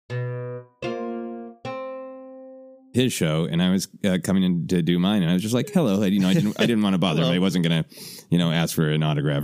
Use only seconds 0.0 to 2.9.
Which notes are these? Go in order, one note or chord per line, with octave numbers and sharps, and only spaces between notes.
B2
A#3 F4 C5
C4